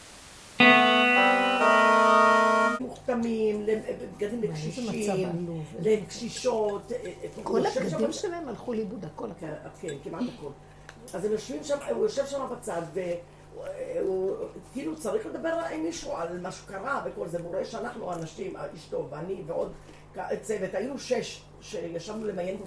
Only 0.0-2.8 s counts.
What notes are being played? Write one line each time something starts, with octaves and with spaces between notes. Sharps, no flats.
A3 B3
G3 C4
A3 A#4 D#5